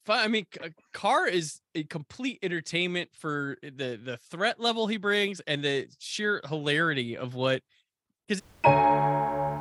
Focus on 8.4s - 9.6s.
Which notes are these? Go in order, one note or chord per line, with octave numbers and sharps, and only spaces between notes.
D2 C#5 G#5 A#5 D#7